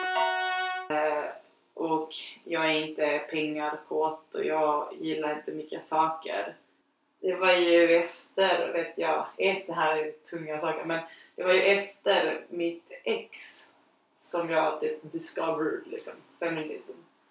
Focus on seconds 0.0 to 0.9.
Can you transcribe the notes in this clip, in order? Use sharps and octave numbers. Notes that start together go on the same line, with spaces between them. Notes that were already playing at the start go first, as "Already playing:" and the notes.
Already playing: F#4
E5 A#5 C#6 F#6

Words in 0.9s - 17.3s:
Eh, och jag är inte pengarkåt och jag gillar inte mycket saker. Det var ju efter, vet jag, efter här är tunga saker, men det var ju efter mitt ex som jag typ discovered liksom, feminism.